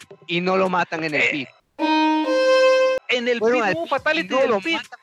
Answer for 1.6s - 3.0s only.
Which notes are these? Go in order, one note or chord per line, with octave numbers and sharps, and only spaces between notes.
D#4
C5